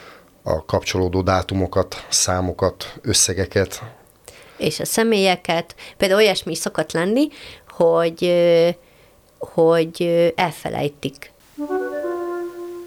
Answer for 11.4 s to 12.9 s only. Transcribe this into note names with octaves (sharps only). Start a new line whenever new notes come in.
D4
F#4
B4
D5
F4